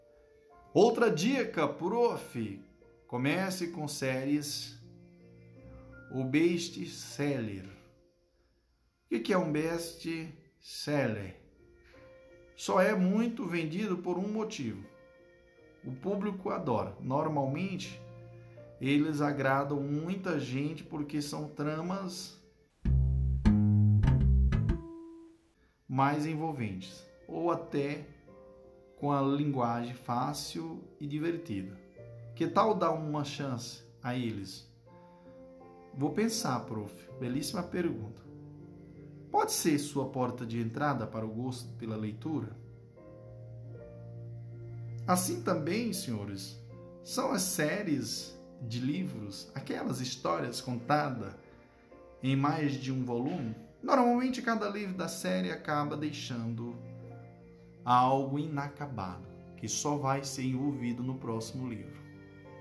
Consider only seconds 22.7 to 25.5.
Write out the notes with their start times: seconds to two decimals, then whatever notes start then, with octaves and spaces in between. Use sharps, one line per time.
22.85 C2
23.45 G#2
24.03 D2 C3
24.20 C2
24.52 D#2 A2
24.69 E4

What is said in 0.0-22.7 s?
Outra dica, prof. Comece com séries o best seller. O que é um best seller? Só é muito vendido por um motivo. O público adora. Normalmente, eles agradam muita gente porque são tramas